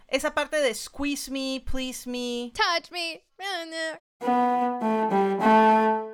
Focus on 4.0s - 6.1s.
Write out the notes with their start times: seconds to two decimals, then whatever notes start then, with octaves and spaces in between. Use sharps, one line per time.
4.22 B3
4.81 A3
5.11 G3
5.41 A3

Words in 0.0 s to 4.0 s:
Esa parte de Squeeze Me, Please Me. Touch me. La,